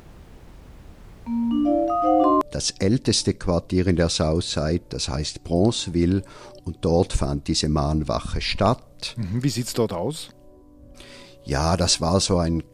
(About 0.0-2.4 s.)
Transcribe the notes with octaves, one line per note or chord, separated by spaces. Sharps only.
A#3
D4
E4 D5 F5
F5 D#6
D#4 C5 F5 F#5
D4 F#4 D#5 C6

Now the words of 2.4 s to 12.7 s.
das älteste Quartier in der Southside, das heißt Bronzeville, und dort fand diese Mahnwache statt. Mhm, Wie sieht's dort aus? Ja, das war so ein